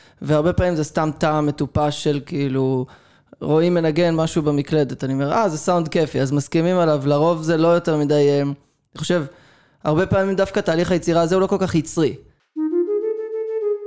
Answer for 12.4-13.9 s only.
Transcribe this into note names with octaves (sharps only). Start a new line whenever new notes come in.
D#4
F4
G#4
A4
A4
A4
A4
G#4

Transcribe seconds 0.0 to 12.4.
והרבה פעמים זה סתם טעם מטופש של כאילו, רועי מנגן משהו במקלדת, אני אומר, אה, זה סאונד כיפי, אז מסכימים עליו, לרוב זה לא יותר מדי, אה, אני חושב, הרבה פעמים דווקא תהליך היצירה הזה הוא לא כל כך יצרי.